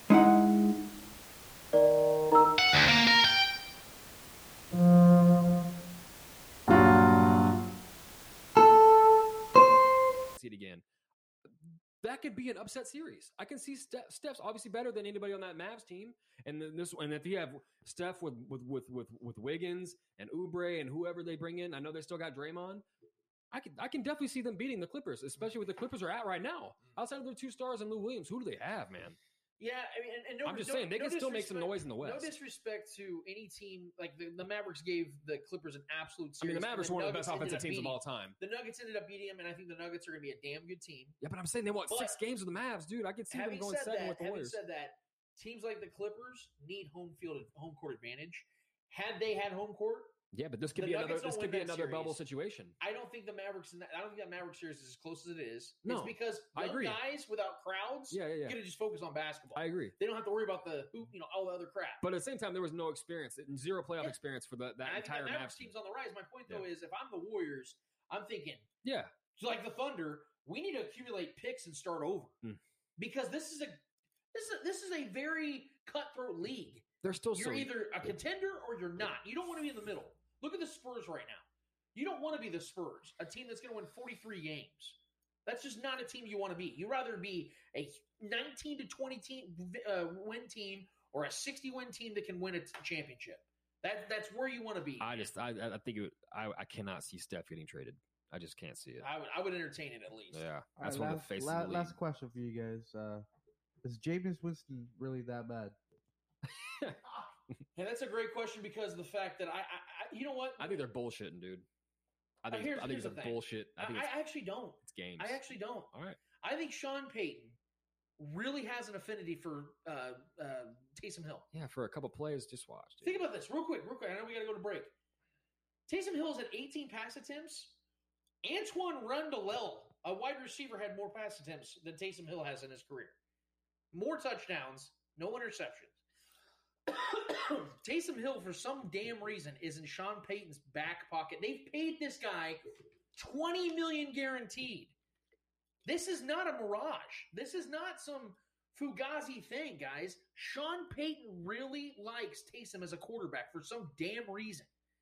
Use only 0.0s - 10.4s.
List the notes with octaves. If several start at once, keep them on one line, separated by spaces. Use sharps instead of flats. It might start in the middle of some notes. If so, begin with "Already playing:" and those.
G#3 D#4 E4 F#5
D#3 D5
D#3 A#5 E6
F#5
D2
A#3
A#4
G5
F3
G2 A#2 F#3 F4 F#4
A4
C5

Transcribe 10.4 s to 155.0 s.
seed again. That could be an upset series. I can see Steph, Steph's obviously better than anybody on that Mavs team, and then this and if you have Steph with with with with, with Wiggins and Oubre and whoever they bring in, I know they still got Draymond. I can I can definitely see them beating the Clippers, especially with the Clippers are at right now. Outside of their two stars and Lou Williams, who do they have, man? Yeah, I mean, and, and no, I'm just no- saying, they no can still make some noise in the West. No disrespect to any team, like the, the Mavericks gave the Clippers an absolute. I mean, the Mavericks are one of the best offensive teams of all time. The Nuggets ended up beating them, and I think the Nuggets are going to be a damn good team. Yeah, but I'm saying they won six games with the Mavs, dude. I can see them going seven that, with the having Warriors. said that, teams like the Clippers need home field home court advantage. Had they had home court, Yeah, but this could The be another. This could be another series. bubble situation. I don't think the Mavericks. In that, I don't think that Maverick series is as close as it is. No, it's because I agree. guys without crowds, Yeah, yeah, yeah. gonna just focus on basketball. I agree. They don't have to worry about the hoop, you know, all the other crap. But at the same time, there was no experience, zero playoff Yeah. experience for the, that I entire that Mavericks team. team's on the rise. My point though Yeah. is, if I'm the Warriors, I'm thinking Yeah, like the Thunder, we need to accumulate picks and start over Hmm. because this is a this is a, this is a very cutthroat league. they're still You're so. either a contender or you're not. You don't want to be in the middle. Look at the Spurs right now. You don't want to be the Spurs, a team that's going to win 43 games. That's just not a team you want to be. You'd rather be a 19 to 20 team uh, win team or a 60 win team that can win a t- championship. That that's where you want to be. I just, I, I think it, would- I, I cannot see Steph getting traded. I just can't see it. I would I would entertain it at least. Yeah, All that's right, one of the faces la- the last question for you guys. Uh, is Jameis Winston really that bad? And that's a great question because of the fact that I, I, I you know what? I think they're bullshitting, dude. I Uh, think, here's- I think it's a thing. bullshit. I I, think I it's, actually don't. it's games. I actually don't. All right. I think Sean Payton really has an affinity for uh, uh, Taysom Hill. Yeah, for a couple plays, just watch. Dude. Think about this real quick, real quick. I know we got to go to break. Taysom Hill's had 18 pass attempts. Antoine Rundle, a wide receiver, had more pass attempts than Taysom Hill has in his career. More touchdowns, no interceptions. Taysom Hill, for some damn reason, is in Sean Payton's back pocket. They've paid this guy 20 million guaranteed. This is not a mirage. This is not some fugazi thing, guys. Sean Payton really likes Taysom as a quarterback for some damn reason.